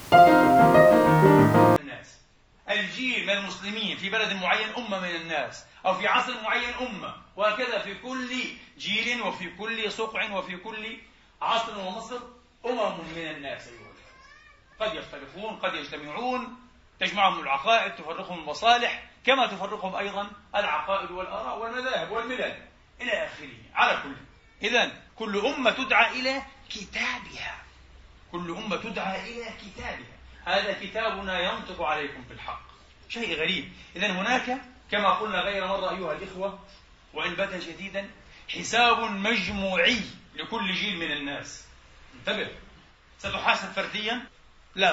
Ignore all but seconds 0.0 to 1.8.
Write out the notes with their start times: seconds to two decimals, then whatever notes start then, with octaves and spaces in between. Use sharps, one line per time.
0.12 F3 F5
0.27 C4 D#4
0.43 C3
0.59 F3 A#3
0.74 F3 D#5
0.91 A#3 D#4
1.06 D#3
1.22 G3 D4
1.38 A2
1.54 F3 A#3 D#4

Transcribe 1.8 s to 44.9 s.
الناس. الجيل من المسلمين في بلد معين أمة من الناس. أو في عصر معين أمة. وهكذا في كل جيل وفي كل سقع وفي كل عصر ومصر أمم من الناس. أيها قد يختلفون قد يجتمعون. تجمعهم العقائد تفرقهم المصالح. كما تفرقهم أيضا العقائد والآراء والمذاهب والملل. إلى آخره. على كل. إذا كل أمة تدعى إلى كتابها. كل أمة تدعى إلى كتابها. هذا كتابنا ينطق عليكم بالحق. شيء غريب. إذا هناك كما قلنا غير مرة أيها الإخوة وإن بدا جديدا حساب مجموعي لكل جيل من الناس. انتبه. ستحاسب فرديا؟ لا